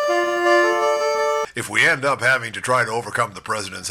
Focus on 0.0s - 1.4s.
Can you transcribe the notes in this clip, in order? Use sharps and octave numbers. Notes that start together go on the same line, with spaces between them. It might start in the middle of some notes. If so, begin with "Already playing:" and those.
Already playing: D5
F4
F4
D5
A4
D5
A4
D5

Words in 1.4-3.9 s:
if we end up having to try to overcome the president's